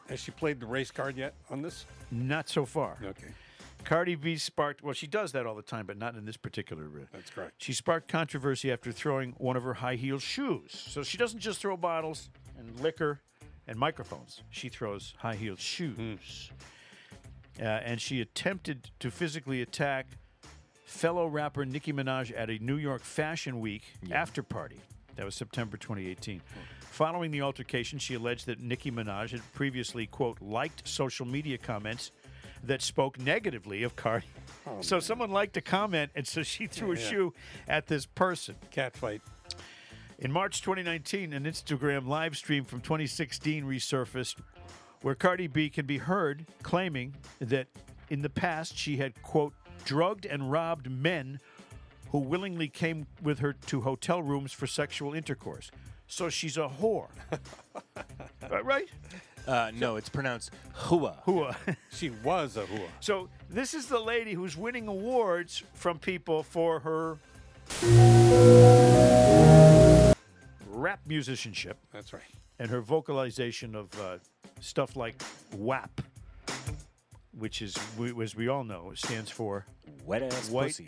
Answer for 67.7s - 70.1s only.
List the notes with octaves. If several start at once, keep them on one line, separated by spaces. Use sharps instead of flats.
A#1 A#2 F4
F#5
F4
A#1 A#2 B4
F4
F#5
B1 B2 C#4
D#5
F#5
D#2 D#3 G#4
C#4
D#5
B1 B2 G#4
D#5